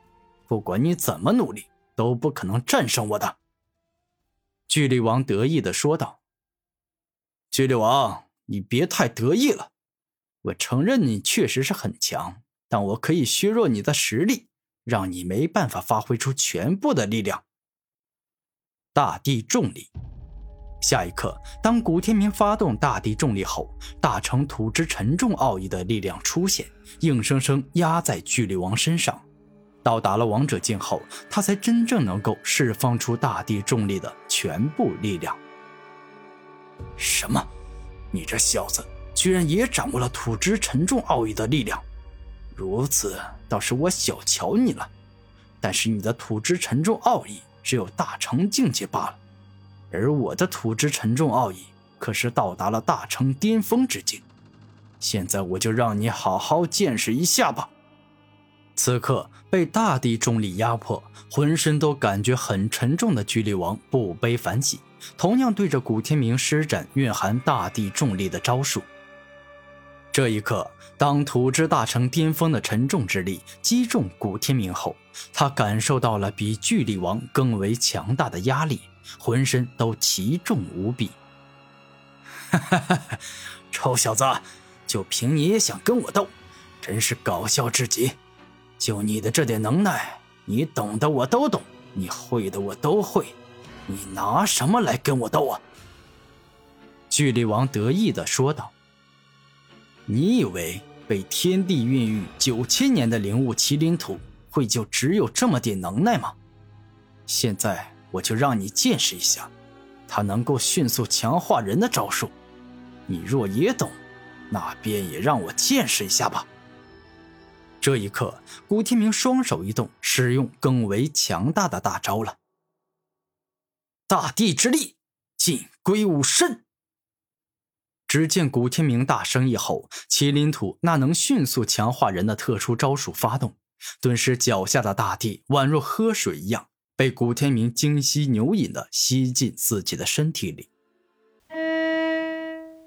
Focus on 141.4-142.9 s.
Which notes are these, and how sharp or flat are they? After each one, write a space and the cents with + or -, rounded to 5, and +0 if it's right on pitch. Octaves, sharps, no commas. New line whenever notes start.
E4 -40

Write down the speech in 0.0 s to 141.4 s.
不管你怎么努力，都不可能战胜我的。巨力王得意的说道：“巨力王，你别太得意了。我承认你确实是很强，但我可以削弱你的实力。”让你没办法发挥出全部的力量。大地重力。下一刻，当古天明发动大地重力后，大成土之沉重奥义的力量出现，硬生生压在巨力王身上。到达了王者境后，他才真正能够释放出大地重力的全部力量。什么？你这小子居然也掌握了土之沉重奥义的力量？如此倒是我小瞧你了，但是你的土之沉重奥义只有大成境界罢了，而我的土之沉重奥义可是到达了大成巅峰之境。现在我就让你好好见识一下吧。此刻被大地重力压迫，浑身都感觉很沉重的巨力王不悲反喜，同样对着古天明施展蕴含大地重力的招数。这一刻，当土之大成巅峰的沉重之力击中古天明后，他感受到了比巨力王更为强大的压力，浑身都奇重无比。哈哈哈！臭小子，就凭你也想跟我斗，真是搞笑至极！就你的这点能耐，你懂的我都懂，你会的我都会，你拿什么来跟我斗啊？巨力王得意地说道。你以为被天地孕育九千年的灵物麒麟土会就只有这么点能耐吗？现在我就让你见识一下，它能够迅速强化人的招数。你若也懂，那便也让我见识一下吧。这一刻，古天明双手一动，使用更为强大的大招了——大地之力，尽归吾身。只见古天明大声一吼，麒麟土那能迅速强化人的特殊招数发动，顿时脚下的大地宛若喝水一样，被古天明精吸牛饮的吸进自己的身体里。